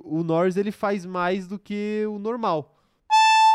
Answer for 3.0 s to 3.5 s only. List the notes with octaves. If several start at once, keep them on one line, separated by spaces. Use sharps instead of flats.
A5